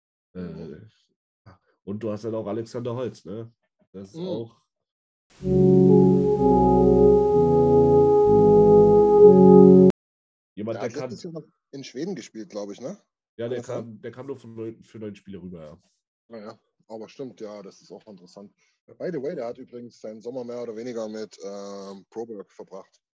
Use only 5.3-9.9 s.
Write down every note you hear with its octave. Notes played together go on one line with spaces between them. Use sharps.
C#2 C#3 F#3
G#4
C2 C3 F#3 G#4
G#4
E2 C#3 E3
G#1 G#2 E3
F#2 C#3 F#3 G#4